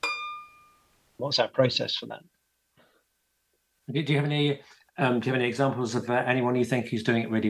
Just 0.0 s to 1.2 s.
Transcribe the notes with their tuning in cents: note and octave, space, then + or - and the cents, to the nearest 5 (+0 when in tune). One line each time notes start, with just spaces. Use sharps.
D6 +45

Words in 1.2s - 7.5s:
What's our process for that? Do you have any um, do you have any examples of uh, anyone you think who's doing it really